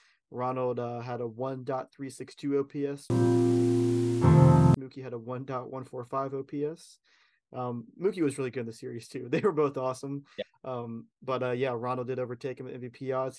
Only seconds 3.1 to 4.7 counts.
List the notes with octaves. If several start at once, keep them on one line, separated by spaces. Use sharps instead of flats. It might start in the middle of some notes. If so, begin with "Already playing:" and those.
Already playing: A#2 G3 C4 G4 D5
F2 C3 D#3 A3 C4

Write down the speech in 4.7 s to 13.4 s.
Mookie had a 1.145 OPS. Um, Mookie was really good in the series too. They were both awesome. Yeah. Um, but uh, yeah, Ronald did overtake him at MVP odds.